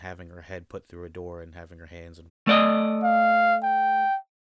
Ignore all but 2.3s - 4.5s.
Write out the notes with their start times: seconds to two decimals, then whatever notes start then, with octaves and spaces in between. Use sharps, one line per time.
2.47 A3 D5 D#5
3.03 F5
3.63 G5